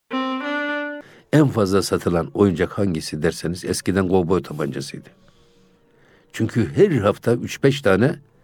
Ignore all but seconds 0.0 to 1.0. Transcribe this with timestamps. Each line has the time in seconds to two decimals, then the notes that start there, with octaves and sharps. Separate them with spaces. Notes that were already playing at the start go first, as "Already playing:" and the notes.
0.11 C4
0.44 D4